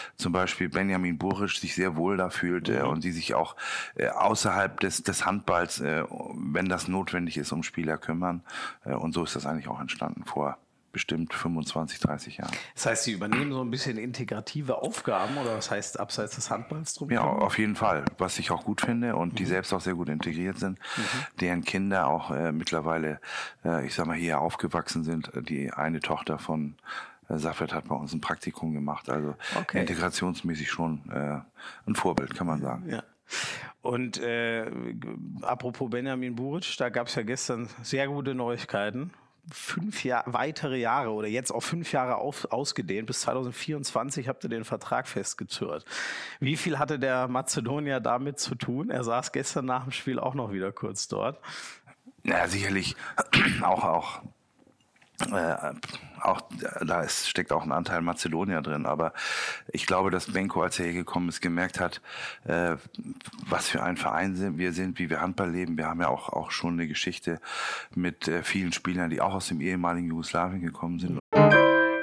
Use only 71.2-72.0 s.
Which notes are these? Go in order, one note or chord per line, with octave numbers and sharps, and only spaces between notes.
D3 G#3 D#4 A4
E4 C5 D5 G6 D7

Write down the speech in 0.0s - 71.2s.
zum Beispiel Benjamin Buric sich sehr wohl da fühlt mhm. äh, und die sich auch äh, außerhalb des, des Handballs, äh, wenn das notwendig ist, um Spieler kümmern. Äh, und so ist das eigentlich auch entstanden vor bestimmt 25, 30 Jahren. Das heißt, Sie übernehmen so ein bisschen integrative Aufgaben oder was heißt abseits des Handballs drum? Ja, auf jeden Fall. Was ich auch gut finde und mhm. die selbst auch sehr gut integriert sind, mhm. deren Kinder auch äh, mittlerweile, äh, ich sag mal, hier aufgewachsen sind. Die eine Tochter von äh, Safet hat bei uns ein Praktikum gemacht. Also okay. integrationsmäßig schon äh, ein Vorbild, kann man sagen. Ja. Und äh, apropos Benjamin Buric, da gab es ja gestern sehr gute Neuigkeiten. Fünf Jahr, weitere Jahre oder jetzt auf fünf Jahre auf, ausgedehnt. Bis 2024 habt ihr den Vertrag festgezurrt. Wie viel hatte der Mazedonier damit zu tun? Er saß gestern nach dem Spiel auch noch wieder kurz dort. Ja, sicherlich auch, auch äh, auch da ist, steckt auch ein Anteil Mazedonier drin, aber ich glaube, dass Benko, als er hier gekommen ist, gemerkt hat, äh, was für ein Verein sind, wir sind, wie wir Handball leben. Wir haben ja auch auch schon eine Geschichte mit äh, vielen Spielern, die auch aus dem ehemaligen Jugoslawien gekommen sind mhm.